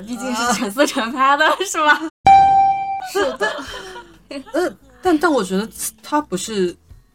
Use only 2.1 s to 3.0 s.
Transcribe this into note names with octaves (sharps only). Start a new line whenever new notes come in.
G5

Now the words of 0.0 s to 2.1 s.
毕竟是陈思诚拍的，是吧？